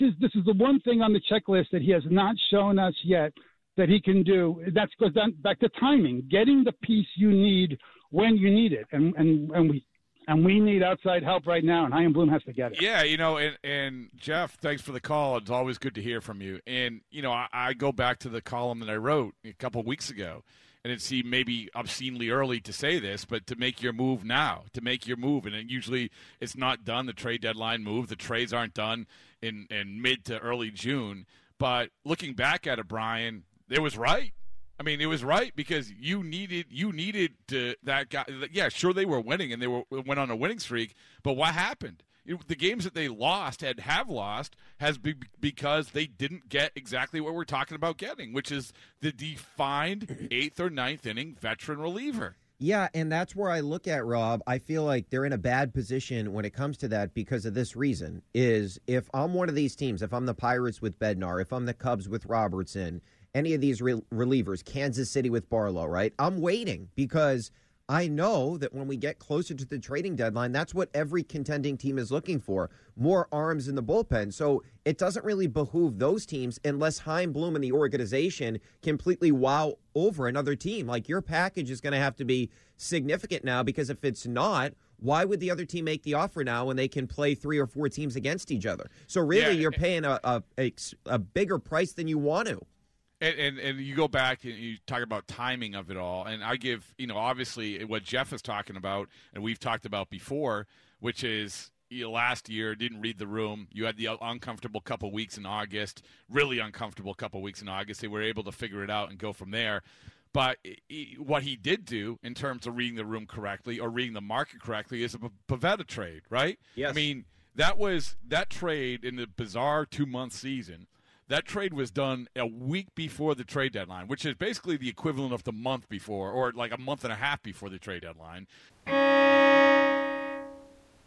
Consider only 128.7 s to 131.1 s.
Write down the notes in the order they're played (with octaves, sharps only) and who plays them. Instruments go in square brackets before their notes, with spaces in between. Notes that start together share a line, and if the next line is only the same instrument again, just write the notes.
[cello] C#4 D#4